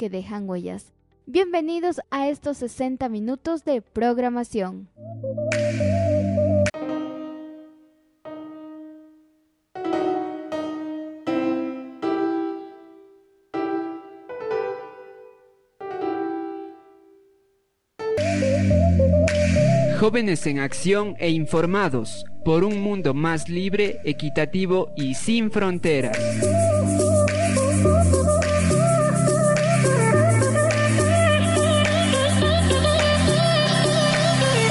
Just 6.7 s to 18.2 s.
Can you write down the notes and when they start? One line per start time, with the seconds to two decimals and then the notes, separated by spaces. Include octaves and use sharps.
6.74 D#4
6.82 C4
6.89 D#4
8.25 D#4
9.75 F#4
9.85 E4
9.93 D#4 F#4
10.52 D#4
11.27 C4 E4
12.02 E4 G4
13.54 E4 G4
14.29 B4
14.40 A4
14.51 G4 B4
15.80 G4
15.91 F#4
16.01 E4 G4
17.99 A4